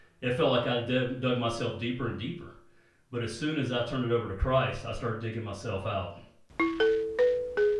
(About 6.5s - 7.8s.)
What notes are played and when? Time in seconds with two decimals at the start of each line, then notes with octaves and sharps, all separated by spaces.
6.60 E4
6.80 A4
7.19 B4
7.57 G#4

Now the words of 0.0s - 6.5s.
It felt like I dug myself deeper and deeper. But as soon as I turned it over to Christ, I started digging myself out.